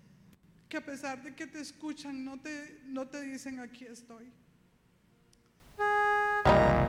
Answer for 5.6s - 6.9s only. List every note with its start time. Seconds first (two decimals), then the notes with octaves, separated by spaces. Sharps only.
5.79 G#4
6.45 F#1 C2 A#2 D#3 E3 G3 D#4 A#5